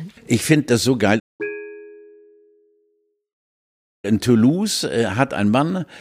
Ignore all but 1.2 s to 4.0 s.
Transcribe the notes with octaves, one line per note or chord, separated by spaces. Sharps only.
E4 G#4 G#6 D7 D#7